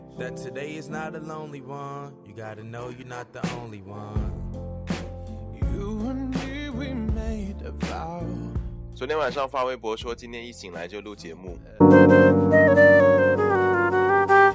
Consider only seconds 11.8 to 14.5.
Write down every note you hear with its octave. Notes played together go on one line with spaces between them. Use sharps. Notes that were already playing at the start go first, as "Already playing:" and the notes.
Already playing: G2 D3 F#3 A#3 C#4
C5
C5
D#5
C#5
D5
C#5
C5
G#4
G4
F#4
F4
F#4
G4
G4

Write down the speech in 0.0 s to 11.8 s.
that today is not a lonely one. You gotta know you're not the only one. You and me, we made a vow. 昨天晚上发微博说今天一醒来就录节目，